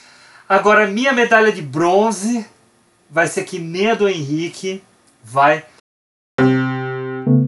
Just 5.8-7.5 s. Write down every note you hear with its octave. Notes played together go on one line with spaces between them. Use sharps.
C3
C#3 A3 B3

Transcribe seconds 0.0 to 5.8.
Agora, minha medalha de bronze vai ser que nem a do Henrique, vai